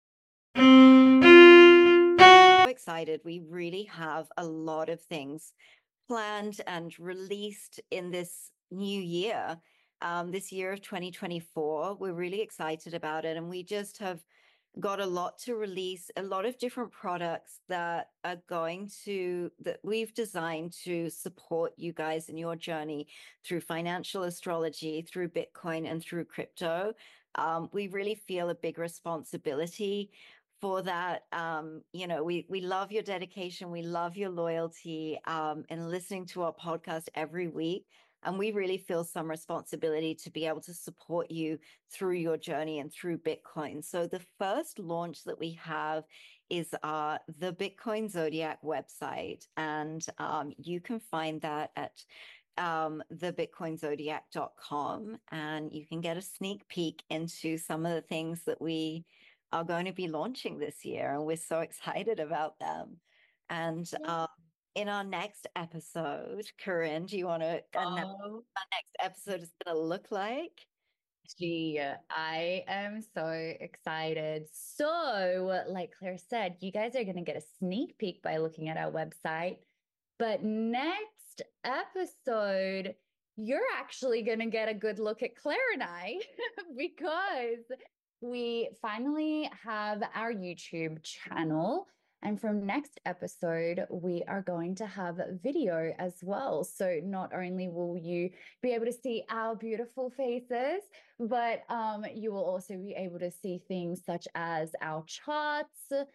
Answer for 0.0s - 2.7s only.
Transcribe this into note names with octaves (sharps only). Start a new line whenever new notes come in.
C4
F4
F#4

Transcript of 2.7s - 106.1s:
excited. We really have a lot of things planned and released in this new year, um, this year of 2024. We're really excited about it. And we just have got a lot to release, a lot of different products that are going to, that we've designed to support you guys in your journey through financial astrology, through Bitcoin, and through crypto. Um, we really feel a big responsibility for that. Um, you know, we we love your dedication, we love your loyalty, um, and listening to our podcast every week. And we really feel some responsibility to be able to support you through your journey and through Bitcoin. So the first launch that we have is uh, the Bitcoin Zodiac website, and um, you can find that at um, thebitcoinzodiac.com and you can get a sneak peek into some of the things that we are going to be launching this year. And we're so excited about them. And um, in our next episode, Corinne, do you want to oh. our next episode is going to look like? Gee, I am so excited. So, like Claire said, you guys are going to get a sneak peek by looking at our website. But next episode, you're actually going to get a good look at Claire and I because we finally have our YouTube channel. And from next episode, we are going to have video as well. So not only will you be able to see our beautiful faces, but um, you will also be able to see things such as our charts,